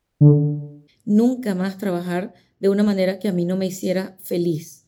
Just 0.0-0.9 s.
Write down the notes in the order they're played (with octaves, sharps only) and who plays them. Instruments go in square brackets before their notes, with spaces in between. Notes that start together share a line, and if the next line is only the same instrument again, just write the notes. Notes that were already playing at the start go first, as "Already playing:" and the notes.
[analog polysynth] D3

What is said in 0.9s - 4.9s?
nunca más trabajar de una manera que a mí no me hiciera feliz.